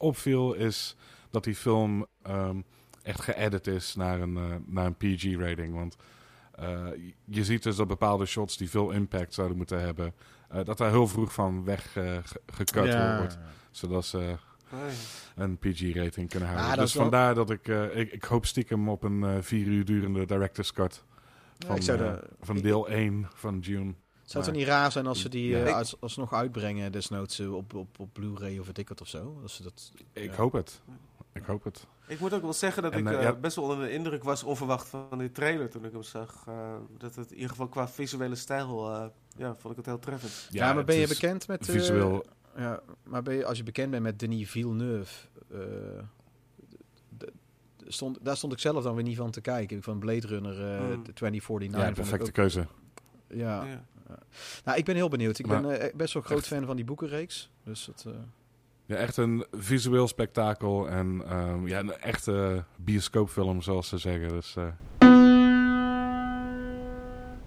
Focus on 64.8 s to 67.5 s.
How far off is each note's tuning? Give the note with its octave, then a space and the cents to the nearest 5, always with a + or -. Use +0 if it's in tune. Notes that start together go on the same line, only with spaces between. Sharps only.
B3 +15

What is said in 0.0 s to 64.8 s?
opviel, is dat die film ehm, echt geëdit is naar een, eh, naar een PG-rating. Want eh, je ziet dus dat bepaalde shots die veel impact zouden moeten hebben, eh, dat daar heel vroeg van weg ge- gekut Ja. wordt. Zodat ze Hey. een PG-rating kunnen Ja, houden. dat dus wel- vandaar dat ik, eh, ik... Ik hoop stiekem op een eh, vier uur durende director's cut. Van, eh, de- van deel 1 van June. Zou het niet raar zijn als ze die Ja. eh, Ik- als, alsnog uitbrengen, desnoods eh, op, op, op Blu-ray of wat of zo? Als ze dat, Ik Ja. hoop het. Ik hoop het. Ik moet ook wel zeggen dat En, ik ja- best wel onder de indruk was, onverwacht, van die trailer toen ik hem zag. Eh, dat het in ieder geval qua visuele stijl, eh, ja, vond ik het heel treffend. Ja, maar het ben je bekend met... eh, Visueel Ja, maar ben je, als je bekend bent met Denis Villeneuve, eh, stond, daar stond ik zelf dan weer niet van te kijken. Van Blade Runner eh Hmm. 2049. ja, vond ik perfecte ook- keuze. ja. Ja. Nou, ik ben heel benieuwd. Ik Maar- ben eh, best wel groot Echt. fan van die boekenreeks. Dus dat, eh, Ja, echt een visueel spektakel. En ehm, ja, een echte bioscoopfilm, zoals ze zeggen. Dus eh